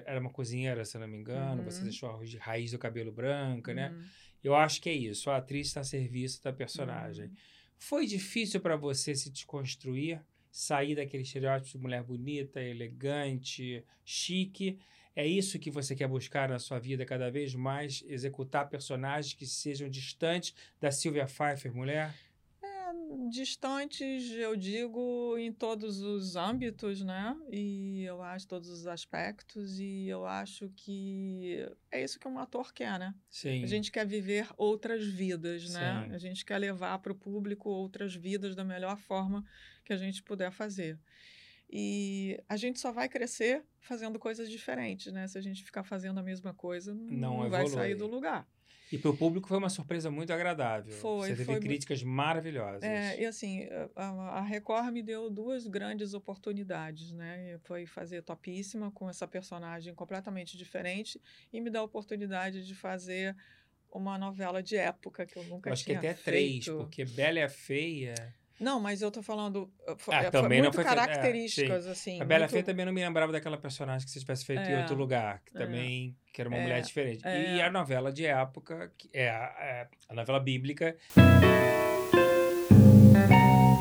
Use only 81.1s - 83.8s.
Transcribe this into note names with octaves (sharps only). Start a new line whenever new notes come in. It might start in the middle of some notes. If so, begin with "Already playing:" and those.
F#2 B2 E4 E5
E4 F#4 A4 D#5
F4 C5
C2 G#2
G3
C2 F#5 A#5